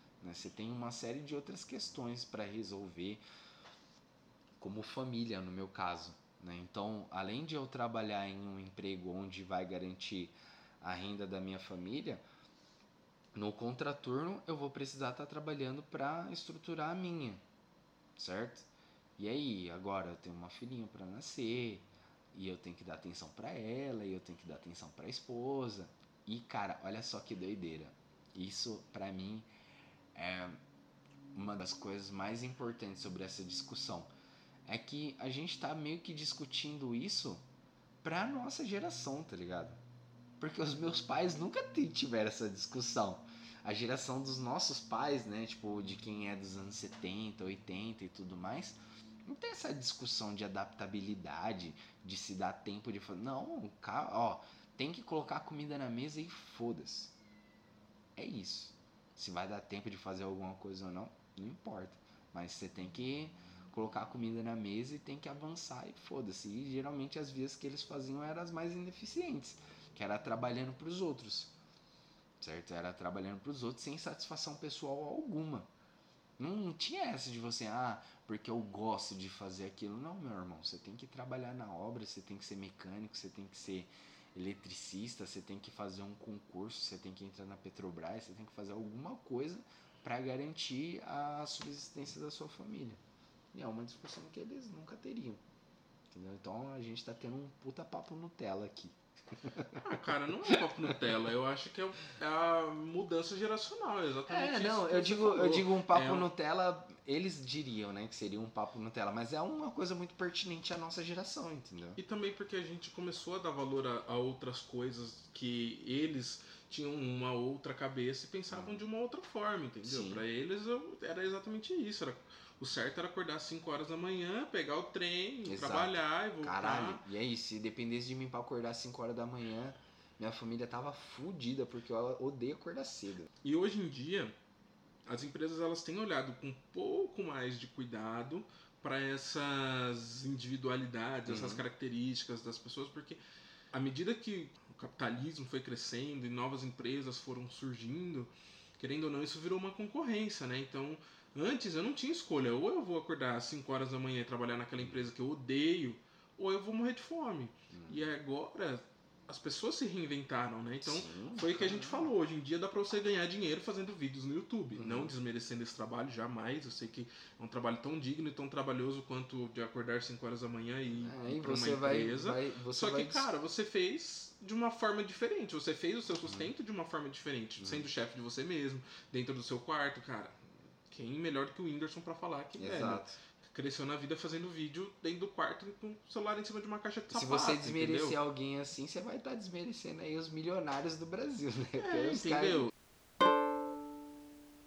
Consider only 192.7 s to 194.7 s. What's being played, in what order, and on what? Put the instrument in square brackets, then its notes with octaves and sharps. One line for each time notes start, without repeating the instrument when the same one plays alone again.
[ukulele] D4 A4 C5